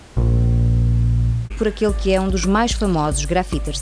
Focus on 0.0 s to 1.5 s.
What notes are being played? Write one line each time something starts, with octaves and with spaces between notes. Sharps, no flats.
A#1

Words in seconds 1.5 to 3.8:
por aquele que é um dos mais famosos grafiters